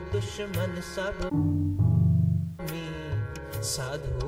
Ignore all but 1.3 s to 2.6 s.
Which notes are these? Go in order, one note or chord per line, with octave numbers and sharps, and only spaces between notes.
F#1 D#3 D4
F#2 A#2 C#3 E3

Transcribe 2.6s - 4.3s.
मी साधु